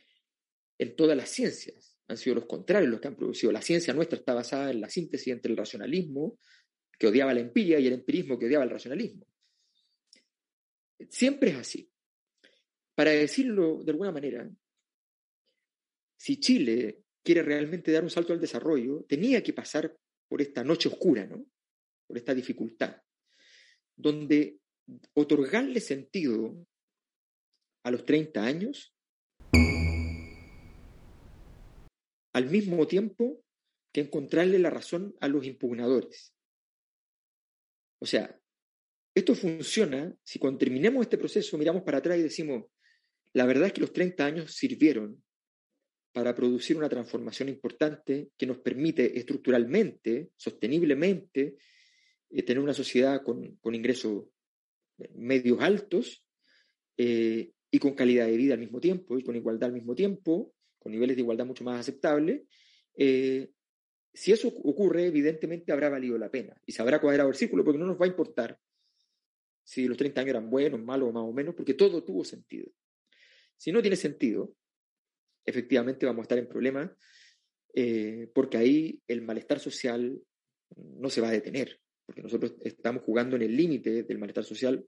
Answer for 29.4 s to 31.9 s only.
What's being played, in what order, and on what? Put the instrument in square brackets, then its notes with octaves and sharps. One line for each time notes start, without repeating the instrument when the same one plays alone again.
[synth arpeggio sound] E2 C#7